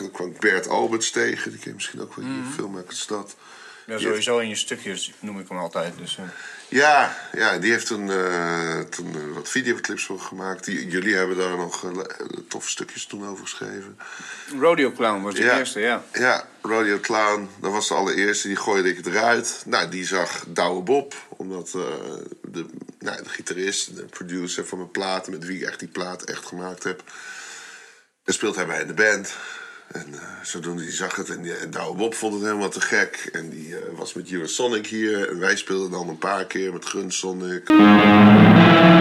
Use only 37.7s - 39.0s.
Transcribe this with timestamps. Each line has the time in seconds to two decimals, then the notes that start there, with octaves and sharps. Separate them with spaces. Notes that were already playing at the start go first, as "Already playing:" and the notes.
Already playing: D#4
37.79 G#3
37.99 G#3
38.18 A2
38.37 F3
38.56 F3 E4
38.75 F3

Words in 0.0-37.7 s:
Toen kwam ik Bert Alberts tegen. Die ken je misschien ook wel hier, film uit de stad. Ja, sowieso in je stukjes noem ik hem altijd. Dus, eh, Ja, ja, die heeft toen, eh, toen eh, wat videoclips voor gemaakt. Die, jullie hebben daar nog eh, toffe stukjes toen over geschreven. Rodeo Clown was de Ja. eerste, ja. Ja, Rodeo Clown, dat was de allereerste. Die gooide ik eruit. Nou, die zag Douwe Bob. Omdat de, nou, de gitarist, de producer van mijn platen... met wie ik echt die plaat echt gemaakt heb... daar speelt hij bij in de band. En eh, zodoende die zag het. En, die, Douwe Bob vond het helemaal te gek. En die eh, was met Eurosonic hier. En wij speelden dan een paar keer met Gunsonic.